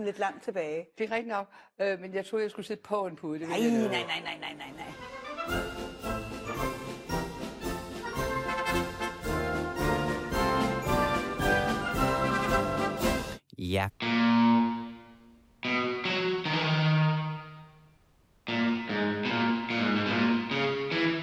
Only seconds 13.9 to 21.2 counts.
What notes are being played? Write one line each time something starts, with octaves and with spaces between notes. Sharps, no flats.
A#2
B2
F#3
D#3
E3
D#3
A#2
G#2
B2
A#2
A#2
G#2
G#2
B2
A#2
C#3
E3